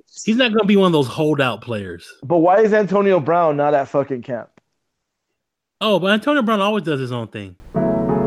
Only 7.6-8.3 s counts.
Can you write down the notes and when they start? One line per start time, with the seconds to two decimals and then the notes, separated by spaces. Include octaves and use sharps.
7.74 E2 C#3 F#3 A3 E4
8.09 C#3 F#3 A3 G#4